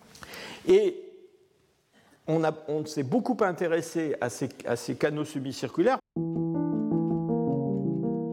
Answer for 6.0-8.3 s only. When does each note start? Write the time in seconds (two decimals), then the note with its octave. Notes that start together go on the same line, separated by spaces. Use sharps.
6.16 E3
6.36 E3
6.54 D4
6.73 A3
6.91 E3
7.11 E3
7.29 A#3
7.47 C#3
7.66 G3
7.85 E3
8.03 A#3